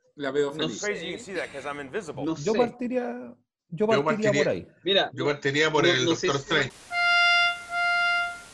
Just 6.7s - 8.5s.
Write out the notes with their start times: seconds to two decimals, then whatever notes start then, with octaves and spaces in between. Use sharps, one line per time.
6.93 F5
7.70 F5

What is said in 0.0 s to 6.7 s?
la veo No feliz. sé. Crazy you can see that because I'm invisible. No Yo sé. partiría, yo partiría, partiría- por ahí. Mira, Yo partiría por no- el no Doctor Strange.